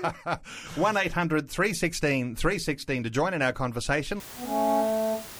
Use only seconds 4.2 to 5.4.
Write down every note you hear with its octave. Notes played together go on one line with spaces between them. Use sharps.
B3
A3 C#4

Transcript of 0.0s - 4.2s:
1 800 316 316 to join in our conversation.